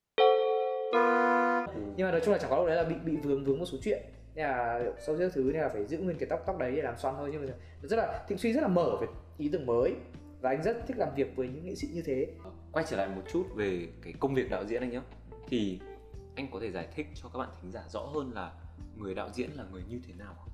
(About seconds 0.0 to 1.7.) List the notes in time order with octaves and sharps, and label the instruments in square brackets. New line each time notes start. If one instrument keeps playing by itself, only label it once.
[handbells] A4 C5 F#5
[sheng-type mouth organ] B3 F4 [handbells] A#4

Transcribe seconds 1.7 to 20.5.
Ừ. nhưng mà nói chung là chẳng có đâu đấy là bị bị vướng vướng một số chuyện. Nên là sau những thứ nên là phải giữ nguyên cái tóc tóc đấy để làm xoăn thôi nhưng mà rất là thịnh suy rất là mở về ý tưởng mới và anh rất thích làm việc với những nghệ sĩ như thế. Quay trở lại một chút về cái công việc đạo diễn anh nhé. Thì anh có thể giải thích cho các bạn thính giả rõ hơn là người đạo diễn là người như thế nào